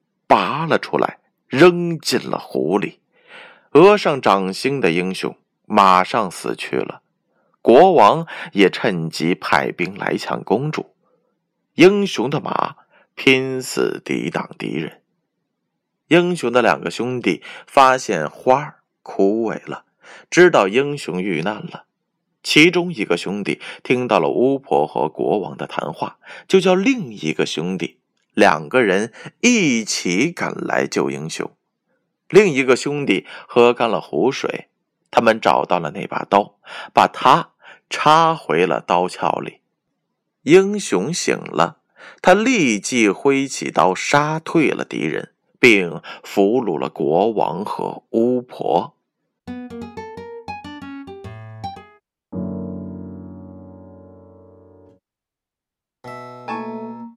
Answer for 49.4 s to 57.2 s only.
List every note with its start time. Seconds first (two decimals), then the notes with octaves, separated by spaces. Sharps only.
49.47 B3
49.70 A#3
49.82 G#4
49.97 A4
50.17 A#4
50.48 G#5
50.64 D4
50.82 C#4
51.07 G4
51.24 A2
51.64 G5
51.76 G#4
52.32 F#2 D3 F#3 A#3 E4
56.04 B2 E5
56.48 A3 A#3 G#5 A5 C#6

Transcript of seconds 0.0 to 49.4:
拔了出来，扔进了湖里。额上掌心的英雄马上死去了，国王也趁机派兵来抢公主。英雄的马拼死抵挡敌人。英雄的两个兄弟发现花。枯萎了，知道英雄遇难了。其中一个兄弟听到了巫婆和国王的谈话，就叫另一个兄弟，两个人一起赶来救英雄。另一个兄弟喝干了湖水，他们找到了那把刀，把它插回了刀鞘里。英雄醒了，他立即挥起刀杀退了敌人，并俘虏了国王和巫婆。